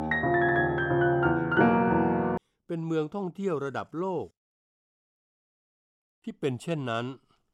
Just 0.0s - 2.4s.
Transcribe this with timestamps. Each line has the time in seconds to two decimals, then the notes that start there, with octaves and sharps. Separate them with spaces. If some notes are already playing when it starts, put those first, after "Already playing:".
Already playing: D#2
0.11 A#6
0.23 C#3 F3
0.34 A6
0.41 G#6
0.49 A6
0.56 D#2 G#6
0.78 G6
0.90 C#3 F3
1.01 F#6
1.23 E2 F6
1.52 F6
1.57 B2 F#3 A#3 F#6
1.91 E2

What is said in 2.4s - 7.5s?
เป็นเมืองท่องเที่ยวระดับโลกที่เป็นเช่นนั้น